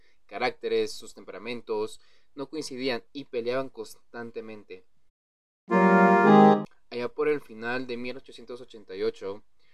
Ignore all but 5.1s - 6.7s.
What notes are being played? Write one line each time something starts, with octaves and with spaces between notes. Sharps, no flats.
F#3 G3 A#3 F4
D#3 G#3 C4 G4 G#4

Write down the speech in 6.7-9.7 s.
Allá por el final de 1888,